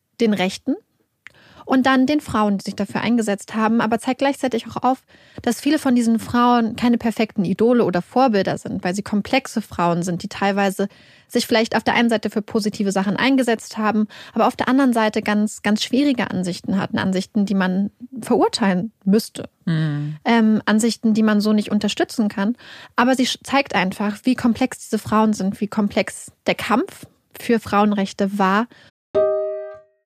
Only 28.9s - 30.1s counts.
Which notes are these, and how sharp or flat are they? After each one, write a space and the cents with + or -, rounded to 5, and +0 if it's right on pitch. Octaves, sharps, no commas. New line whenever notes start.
G4 +0 D#5 +0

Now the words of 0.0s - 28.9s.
den Rechten und dann den Frauen, die sich dafür eingesetzt haben, aber zeigt gleichzeitig auch auf, dass viele von diesen Frauen keine perfekten Idole oder Vorbilder sind, weil sie komplexe Frauen sind, die teilweise sich vielleicht auf der einen Seite für positive Sachen eingesetzt haben, aber auf der anderen Seite ganz, ganz schwierige Ansichten hatten, Ansichten, die man verurteilen müsste, mhm. ähm, Ansichten, die man so nicht unterstützen kann. Aber sie zeigt einfach, wie komplex diese Frauen sind, wie komplex der Kampf für Frauenrechte war